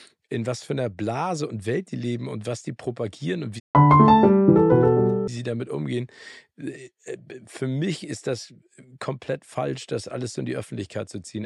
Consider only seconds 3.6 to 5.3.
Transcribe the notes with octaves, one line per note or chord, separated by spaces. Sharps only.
D3 B5
C6
A3
A5
G3
E3
A4
B2 B4
A4
G3